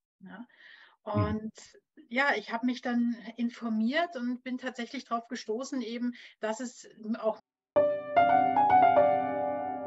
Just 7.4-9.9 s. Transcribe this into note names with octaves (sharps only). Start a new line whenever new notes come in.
D5
F5
F#5
G#5
F#5
F5
D5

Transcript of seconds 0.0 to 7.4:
Ja? Hm. Und ja, ich habe mich dann informiert und bin tatsächlich darauf gestoßen, eben, dass es auch